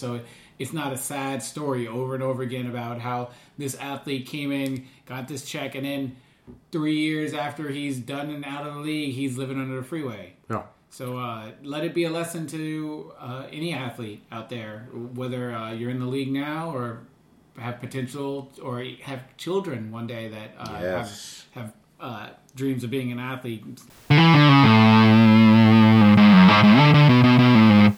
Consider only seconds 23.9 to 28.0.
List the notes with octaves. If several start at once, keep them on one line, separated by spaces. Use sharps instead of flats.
D3
E3
D3
C#3
A2
G#2
G#2
F#2
G#2
G#2
D3
D3
B2
B2
B2
A2
G#2